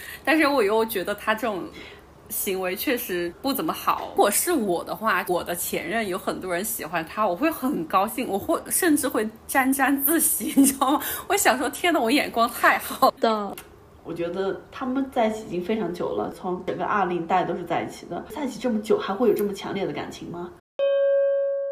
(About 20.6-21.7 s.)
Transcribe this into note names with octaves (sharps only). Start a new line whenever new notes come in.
C#5